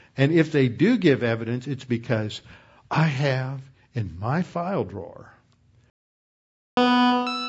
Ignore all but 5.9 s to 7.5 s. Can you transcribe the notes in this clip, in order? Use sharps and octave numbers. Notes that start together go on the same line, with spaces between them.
B3
E6